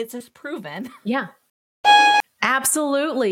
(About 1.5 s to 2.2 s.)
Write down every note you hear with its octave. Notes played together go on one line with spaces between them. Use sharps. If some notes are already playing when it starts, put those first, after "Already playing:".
G#5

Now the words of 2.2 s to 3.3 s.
Absolutely.